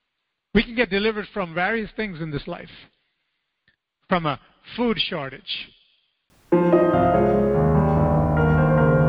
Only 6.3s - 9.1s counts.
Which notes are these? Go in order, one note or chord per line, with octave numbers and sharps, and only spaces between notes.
F3 C5
F3 D#5
C2 F5
G#3 C#5
G#3
D#2
G3
G1
G1
D#2 A#4
D#2 C5
C5
C#3 A#4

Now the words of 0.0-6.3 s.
We can get delivered from various things in this life. From a food shortage.